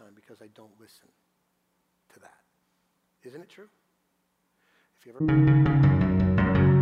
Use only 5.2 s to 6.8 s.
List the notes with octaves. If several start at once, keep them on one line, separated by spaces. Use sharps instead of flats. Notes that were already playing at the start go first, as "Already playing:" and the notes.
Already playing: D#3
C#3
C#3
C#3
F#2
F#2
F#2
F#2
C#3 F#3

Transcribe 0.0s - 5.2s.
time because I don't listen to that. Isn't it true? If you ever